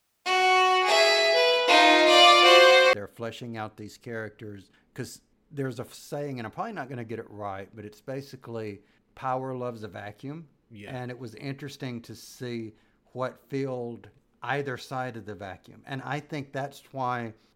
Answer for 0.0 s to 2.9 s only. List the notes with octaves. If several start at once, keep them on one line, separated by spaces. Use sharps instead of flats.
F#4
G#4 E5
B4
D#4 F4
F4 D5
F#4 C5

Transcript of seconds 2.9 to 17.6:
They're fleshing out these characters because there's a saying, and I'm probably not going to get it right, but it's basically power loves a vacuum. Yeah. And it was interesting to see what filled either side of the vacuum. And I think that's why